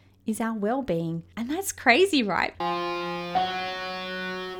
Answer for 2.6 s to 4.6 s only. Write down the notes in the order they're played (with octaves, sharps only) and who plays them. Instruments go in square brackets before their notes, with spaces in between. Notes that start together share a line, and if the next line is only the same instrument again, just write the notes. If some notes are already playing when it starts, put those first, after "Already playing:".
Already playing: [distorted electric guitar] F3 [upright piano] G#5
[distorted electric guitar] F#3 [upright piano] F#5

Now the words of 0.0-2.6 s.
is our well being. And that's crazy, right?